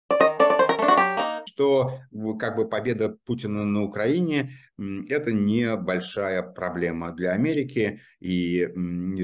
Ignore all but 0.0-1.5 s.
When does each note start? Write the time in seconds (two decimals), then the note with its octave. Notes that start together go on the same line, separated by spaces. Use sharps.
0.11 D5
0.20 D#3 D#5
0.39 A3 D4 D5
0.50 D5
0.59 D#3 C5
0.69 A#4
0.79 A3 D4
0.88 F#4
0.98 F#3 G4
1.17 A#3 D#4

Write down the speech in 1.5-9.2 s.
что как бы победа Путина на Украине– это небольшая проблема для Америки, и не